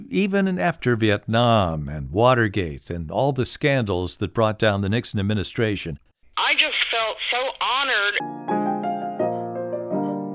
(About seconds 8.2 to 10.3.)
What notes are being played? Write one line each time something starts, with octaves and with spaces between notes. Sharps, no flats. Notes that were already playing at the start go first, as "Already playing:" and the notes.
Already playing: D3 F3 A#3 G#5
D3 F3 G#3 G#5
G5
F5
F5
A#2 F3 A#3 D#5
C5
D5
D3 G3 A#3 D#5
D5